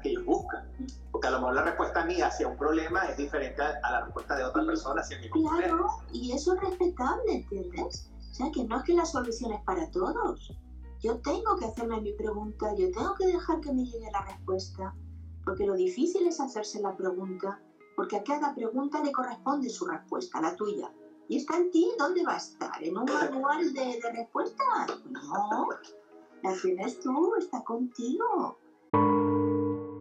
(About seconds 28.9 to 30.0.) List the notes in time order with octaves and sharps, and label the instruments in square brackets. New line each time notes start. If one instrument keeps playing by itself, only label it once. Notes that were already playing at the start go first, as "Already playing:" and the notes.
[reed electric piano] G#2 D4 A4 A#4 B5 C#6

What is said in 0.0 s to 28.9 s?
que ellos buscan. Porque a lo mejor la respuesta mía hacia un problema es diferente a, a la respuesta de otra persona hacia mi problema. Claro, y eso es respetable, ¿entiendes? O sea, que no es que la solución es para todos. Yo tengo que hacerme mi pregunta, yo tengo que dejar que me llegue la respuesta, porque lo difícil es hacerse la pregunta, porque a cada pregunta le corresponde su respuesta, la tuya. Y está en ti, ¿dónde va a estar? ¿En un manual de, de respuestas? No, la tienes tú, está contigo.